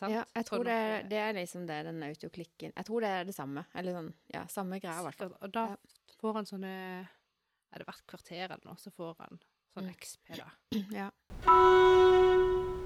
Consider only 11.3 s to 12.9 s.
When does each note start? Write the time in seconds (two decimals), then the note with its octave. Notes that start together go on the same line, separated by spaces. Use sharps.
11.47 F#4 B5 E6